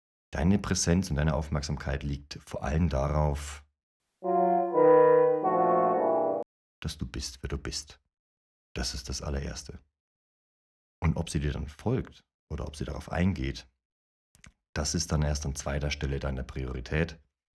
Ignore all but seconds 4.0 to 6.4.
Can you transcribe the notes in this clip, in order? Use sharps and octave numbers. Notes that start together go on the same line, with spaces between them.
F#3 F4
D#3 B4
A#1 F3 A3 F#4
G2 A#2 C#3 E3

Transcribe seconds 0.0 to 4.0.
deine Präsenz und deine Aufmerksamkeit liegt vor allem darauf,